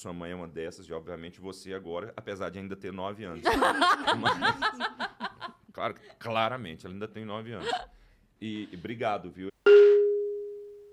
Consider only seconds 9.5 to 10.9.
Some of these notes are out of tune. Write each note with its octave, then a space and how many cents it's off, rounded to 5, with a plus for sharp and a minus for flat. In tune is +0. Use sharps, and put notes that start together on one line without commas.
G#4 -20